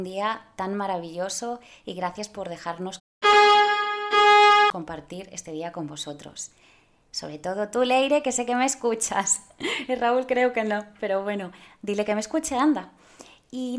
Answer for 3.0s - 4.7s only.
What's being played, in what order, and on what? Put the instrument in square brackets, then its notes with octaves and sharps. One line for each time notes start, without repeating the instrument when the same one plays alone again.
[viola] G#4
G#4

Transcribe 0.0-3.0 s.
día tan maravilloso y gracias por dejarnos